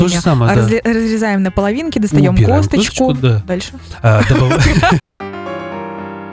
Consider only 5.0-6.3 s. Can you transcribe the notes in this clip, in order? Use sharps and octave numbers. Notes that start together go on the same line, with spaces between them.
G2 G4
F4
E3 C#5
C#5
G2 A#4
G2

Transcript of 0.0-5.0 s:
То же самое, да. Разре- Разрезаем на половинки, достаем Убираем косточку. косточку, да. Дальше. А,